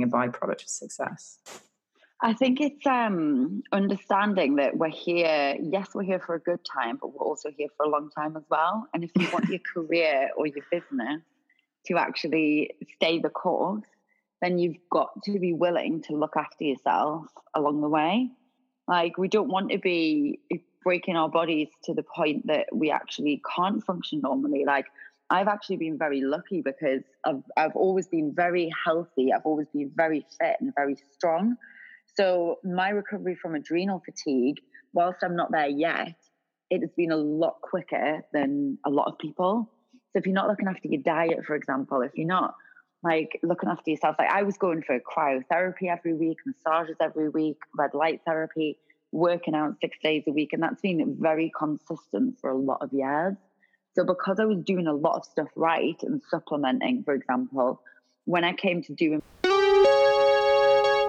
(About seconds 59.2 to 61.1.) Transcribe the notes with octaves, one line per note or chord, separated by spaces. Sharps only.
F#4
G4 G#4
C#5
C#5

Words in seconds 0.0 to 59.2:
a byproduct of success I think it's um, understanding that we're here. Yes, we're here for a good time, but we're also here for a long time as well. And if you want your career or your business to actually stay the course, then you've got to be willing to look after yourself along the way. Like, we don't want to be breaking our bodies to the point that we actually can't function normally. Like, I've actually been very lucky because I've, I've always been very healthy. I've always been very fit and very strong. So, my recovery from adrenal fatigue, whilst I'm not there yet, it has been a lot quicker than a lot of people. So if you're not looking after your diet, for example, if you're not like looking after yourself, like I was going for cryotherapy every week, massages every week, red light therapy, working out six days a week. And that's been very consistent for a lot of years. So because I was doing a lot of stuff right and supplementing, for example, when I came to doing